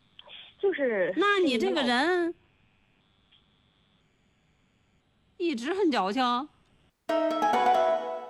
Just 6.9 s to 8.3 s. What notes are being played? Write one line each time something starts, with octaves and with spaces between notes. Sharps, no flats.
D#4 E5
E5
G#5
F#4 B4 F#5
F#5
E5